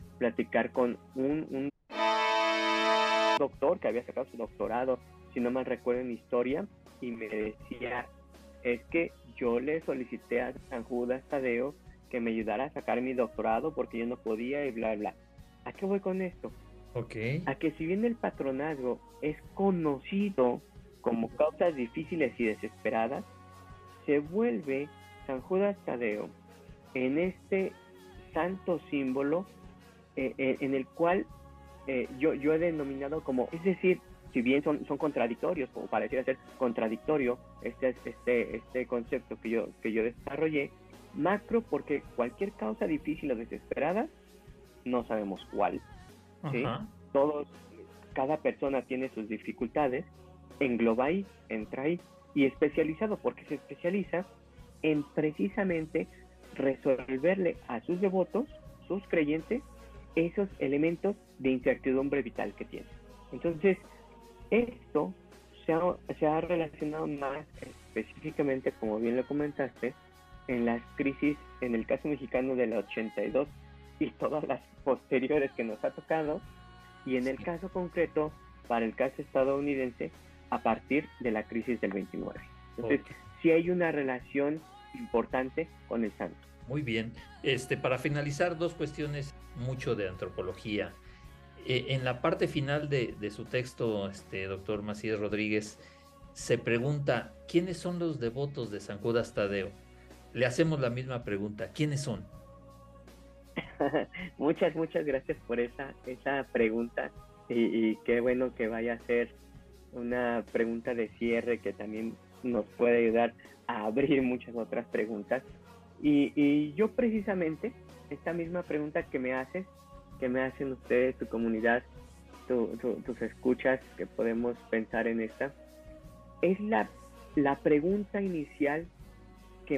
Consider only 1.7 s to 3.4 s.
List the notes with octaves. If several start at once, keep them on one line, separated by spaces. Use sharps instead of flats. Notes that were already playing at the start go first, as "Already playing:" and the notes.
A3 E4 A4 D#5